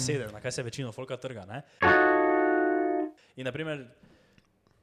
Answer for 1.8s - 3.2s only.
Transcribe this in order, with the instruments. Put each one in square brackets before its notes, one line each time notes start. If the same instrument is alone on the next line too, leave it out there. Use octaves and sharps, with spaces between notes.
[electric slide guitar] D#4 F4 F#4 A4 C#5